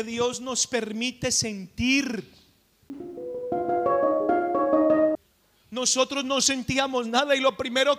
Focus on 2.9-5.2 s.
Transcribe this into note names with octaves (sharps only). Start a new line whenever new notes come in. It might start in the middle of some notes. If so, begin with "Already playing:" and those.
Already playing: C#4
F4
B4
B4
F4 F5
F4 B4 F5
F4 C#5
D#4 D#5
G#4
F4 F5
C#5
D#4 C#5
D#4 D#5
D#4 D#5